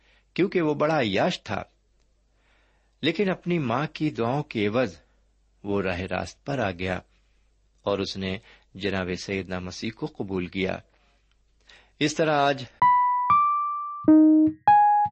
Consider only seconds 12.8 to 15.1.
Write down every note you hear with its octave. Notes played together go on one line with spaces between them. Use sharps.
B5
D6
D#4
G#5